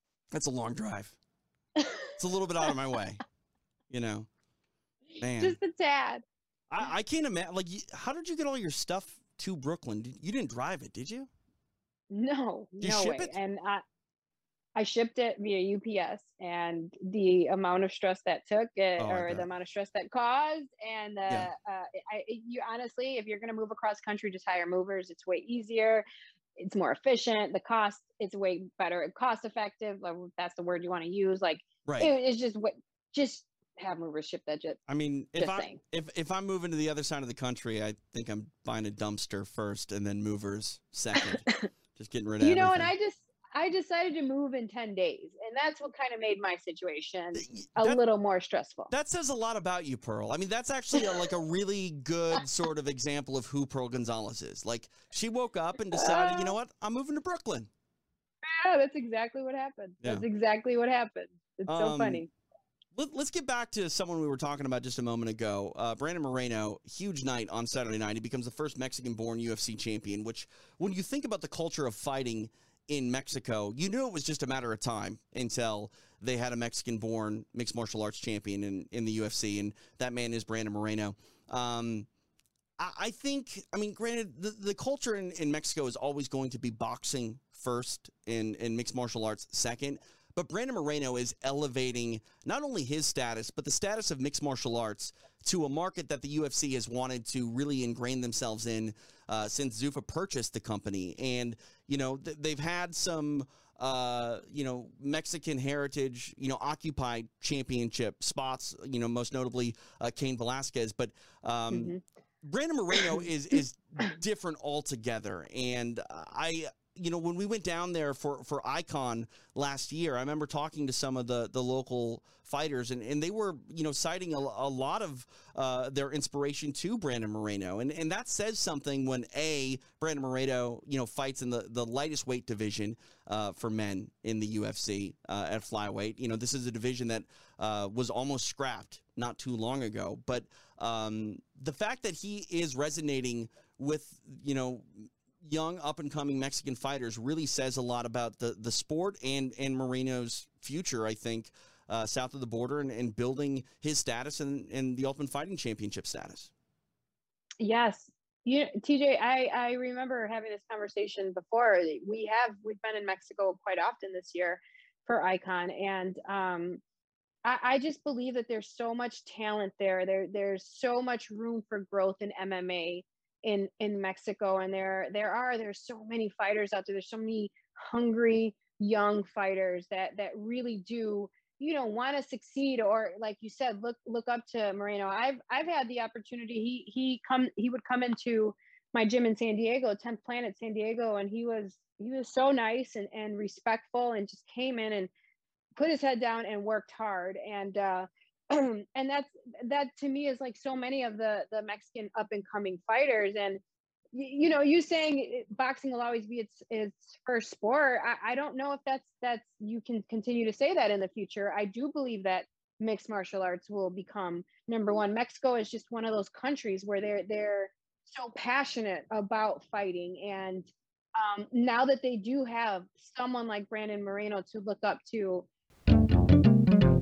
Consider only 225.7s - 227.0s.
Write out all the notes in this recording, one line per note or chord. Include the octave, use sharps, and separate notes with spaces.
D2 G2 A3
C2 F2 A2
F2 C3 F3 D4
C3 G#3 A#3
F#3 G#3
G1 C3 F3